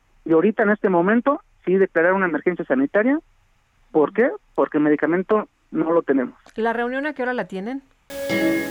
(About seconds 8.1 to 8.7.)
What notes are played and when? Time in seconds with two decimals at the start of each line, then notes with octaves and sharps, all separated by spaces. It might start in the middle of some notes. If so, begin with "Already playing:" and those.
Already playing: C#4
8.29 E3 G#3